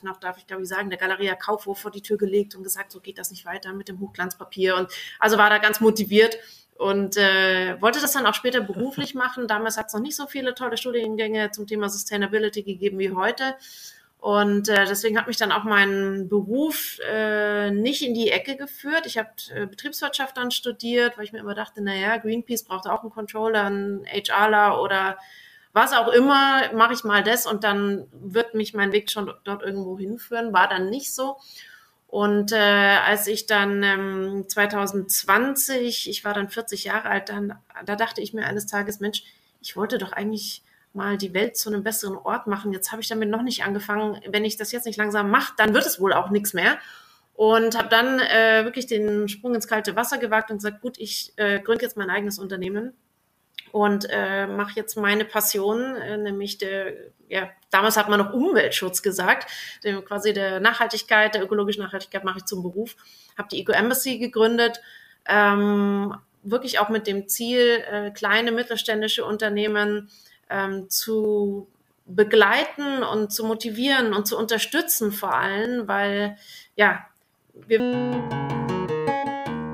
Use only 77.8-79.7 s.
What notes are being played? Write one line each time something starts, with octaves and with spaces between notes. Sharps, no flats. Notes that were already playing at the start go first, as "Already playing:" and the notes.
Already playing: B3
C#3
D#2
C#3
D#2
F#3
D#3
C#4
C#4
D#2